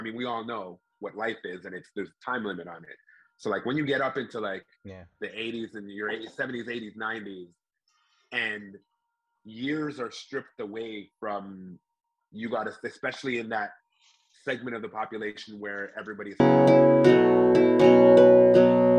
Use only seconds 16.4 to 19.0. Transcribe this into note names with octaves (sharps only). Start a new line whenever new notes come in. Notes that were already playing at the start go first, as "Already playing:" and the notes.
Already playing: C#3 F#3 B3 E4
E4
B2 F#3 A3 F#4
E4
B2 F#3 C#4 F#4
B4
B2 F#3 B3